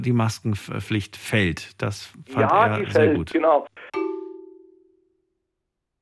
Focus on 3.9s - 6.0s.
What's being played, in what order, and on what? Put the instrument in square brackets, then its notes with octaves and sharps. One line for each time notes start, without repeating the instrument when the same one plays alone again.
[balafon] E4 F#4 G4 A5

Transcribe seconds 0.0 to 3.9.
die Maskenpflicht fällt. Das fand ja, er die sehr fällt, gut. genau.